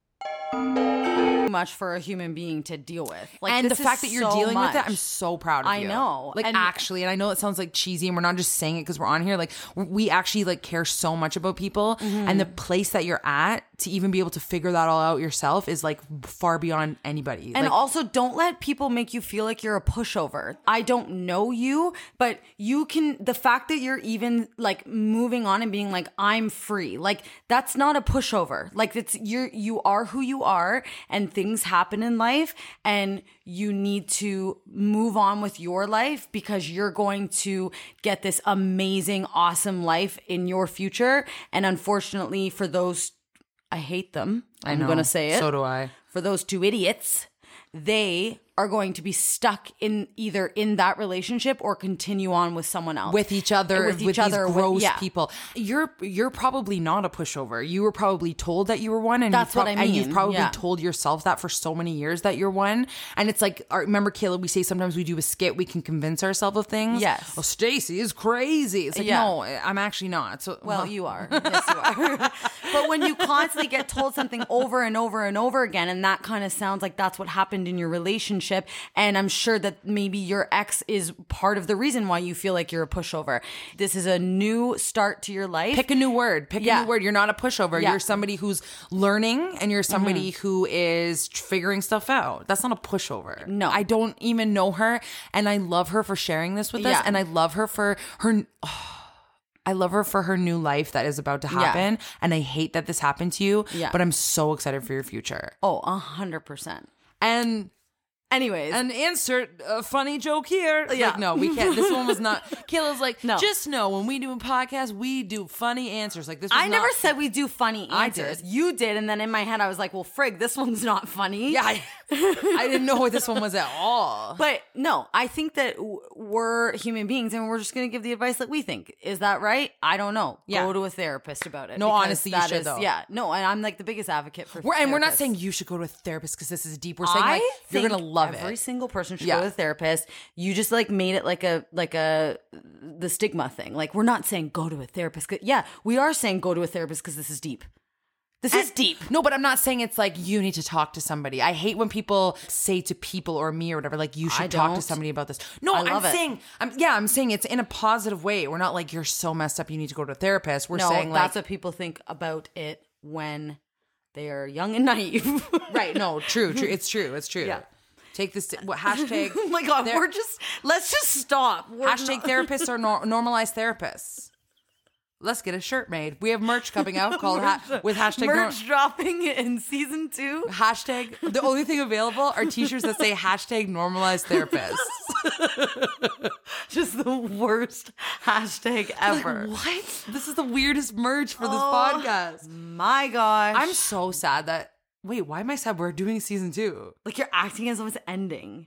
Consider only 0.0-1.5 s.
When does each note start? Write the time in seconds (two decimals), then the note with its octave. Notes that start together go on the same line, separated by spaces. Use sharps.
0.21 D#5 G5
0.52 C4 D#6
0.76 A4 B4 D5 F5 G5 G#5
1.03 F4 A5 E6 G6 C#7 F#7
1.16 C4 F4 A4 A#4 G5